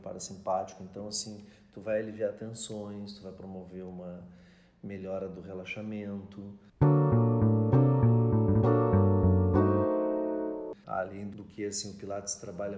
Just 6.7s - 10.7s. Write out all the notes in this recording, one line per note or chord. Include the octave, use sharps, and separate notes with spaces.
D3 F#3 A#3 D4 A4
A#2
A2
C3 F#3 A#3 D4 A4
A#2
A2
G2
A2
A#2 F#3 A#3 D4 A4
G2
F#2
G2 A3 D#4 F#4 C5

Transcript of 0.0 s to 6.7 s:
parasimpático. Então, assim, tu vai aliviar tensões, tu vai promover uma melhora do relaxamento.